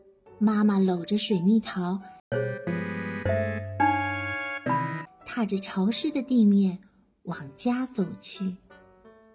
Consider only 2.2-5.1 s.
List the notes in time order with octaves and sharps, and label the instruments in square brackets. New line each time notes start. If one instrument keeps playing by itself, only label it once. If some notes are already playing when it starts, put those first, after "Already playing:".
[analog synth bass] B2 [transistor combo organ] G3 [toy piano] G#4 C5 C#5
[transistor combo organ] G2 G#3 B3 [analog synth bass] F3
[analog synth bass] G2 [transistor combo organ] G#3 A3 [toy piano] C5 E5
[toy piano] D4 D#4 [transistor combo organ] C#5 F5 G#5
[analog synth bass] C3 [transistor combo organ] D#3 E3 [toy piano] D5 B5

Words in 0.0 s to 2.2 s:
妈妈搂着水蜜桃，